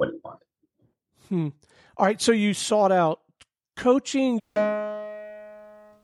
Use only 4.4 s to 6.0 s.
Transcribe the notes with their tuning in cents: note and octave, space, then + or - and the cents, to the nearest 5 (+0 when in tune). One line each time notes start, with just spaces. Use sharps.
G#3 +25